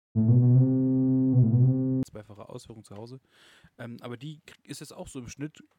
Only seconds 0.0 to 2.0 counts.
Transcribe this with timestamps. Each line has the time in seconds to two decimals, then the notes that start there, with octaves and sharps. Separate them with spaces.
0.15 A2
0.28 B2
0.41 B2
0.55 C3
1.33 B2
1.43 A2
1.53 B2
1.62 C3